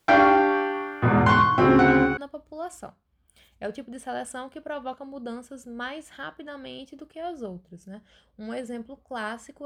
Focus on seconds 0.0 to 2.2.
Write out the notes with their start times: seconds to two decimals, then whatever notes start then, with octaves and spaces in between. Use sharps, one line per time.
0.08 D4 G4 F5 G5 C#6
1.02 E2 G#2 B2
1.26 C6 C#6 F#6
1.58 D2 C#3 C4
1.79 F#5